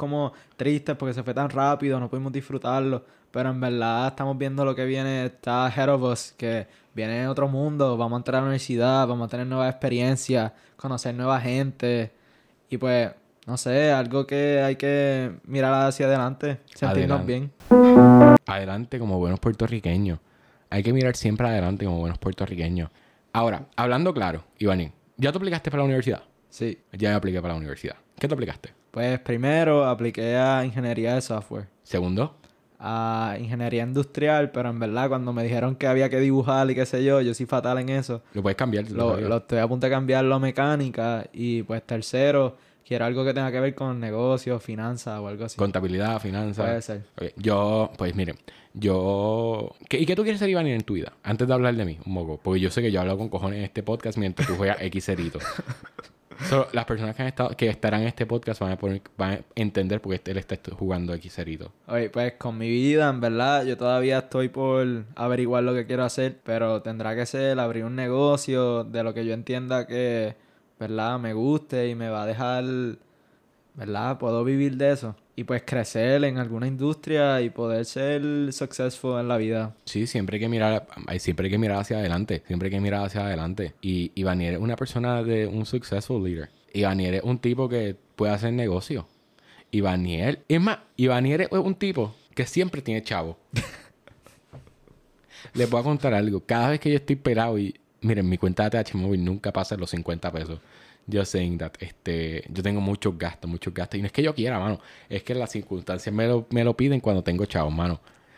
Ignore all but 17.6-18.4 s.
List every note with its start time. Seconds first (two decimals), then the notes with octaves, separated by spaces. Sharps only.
17.71 B3
17.96 B2
18.21 D4